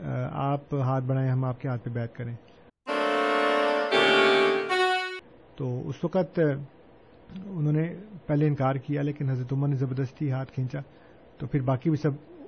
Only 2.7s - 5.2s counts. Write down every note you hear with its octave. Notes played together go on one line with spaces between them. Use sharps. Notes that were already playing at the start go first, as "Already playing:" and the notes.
F#3 A3 A#3 C4 D4
A#2 D3 D#3 A3 C#4 G4
F#4